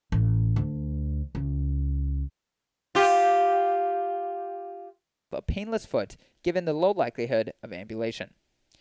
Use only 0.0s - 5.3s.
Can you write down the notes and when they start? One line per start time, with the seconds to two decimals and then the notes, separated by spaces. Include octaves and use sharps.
0.12 A1
0.56 D2
1.35 C#2
2.95 F4 G4